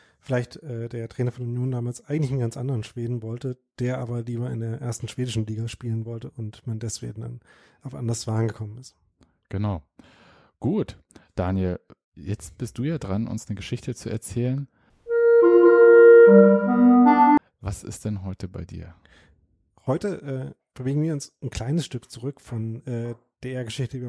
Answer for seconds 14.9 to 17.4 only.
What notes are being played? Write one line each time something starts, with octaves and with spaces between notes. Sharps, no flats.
A#4
F4
A#4
G3
B3
D4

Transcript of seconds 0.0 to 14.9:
vielleicht äh, der Trainer von Union damals eigentlich einen ganz anderen Schweden wollte, der aber lieber in der ersten schwedischen Liga spielen wollte und man deswegen dann auf anders Waren gekommen ist. Genau. Gut, Daniel, jetzt bist du ja dran, uns eine Geschichte zu erzählen.